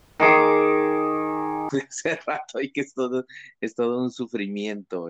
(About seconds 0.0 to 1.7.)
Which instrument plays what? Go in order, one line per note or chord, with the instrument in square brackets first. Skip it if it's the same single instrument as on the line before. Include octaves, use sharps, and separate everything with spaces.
[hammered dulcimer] D#3 G#4 D6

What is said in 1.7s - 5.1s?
de hace rato, y que es todo, es todo un sufrimiento